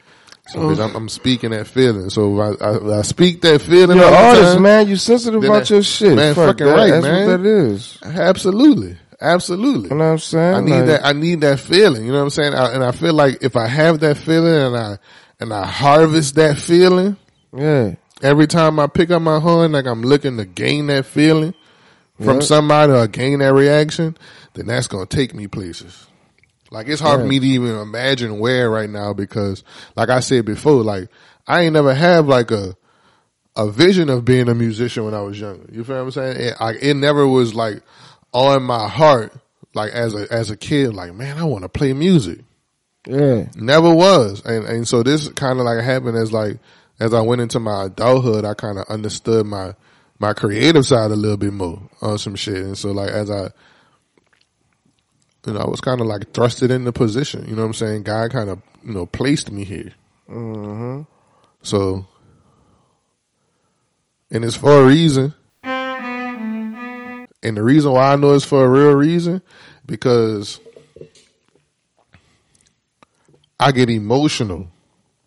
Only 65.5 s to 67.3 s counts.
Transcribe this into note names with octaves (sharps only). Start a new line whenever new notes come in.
C4
B3
A3
B3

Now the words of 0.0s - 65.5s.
So bitch, I'm, I'm speaking that feeling. So I, I, I speak that feeling. You're all an the artist, time, man. You sensitive about that- your shit. man, Fuck fucking that. right, That's man. what that is. Absolutely, absolutely. You know what I'm saying? I need Like, that. I need that feeling. You know what I'm saying? I, and I feel like if I have that feeling and I and I harvest that feeling Yeah. Every time I pick up my horn, like I'm looking to gain that feeling from Yep. somebody or gain that reaction, then that's gonna take me places. Like it's hard for me to even imagine where right now because, like I said before, like I ain't never have like a a vision of being a musician when I was younger. You feel what I'm saying? It, I, it never was like on my heart, like as a as a kid, like man, I want to play music. Yeah. Never was, and and so this kind of like happened as like as I went into my adulthood, I kind of understood my my creative side a little bit more on some shit, and so like as I you know, I was kind of like thrusted in the position. You know what I'm saying? God kind of, you know, placed me here. Mm-hmm. So, and it's for a reason.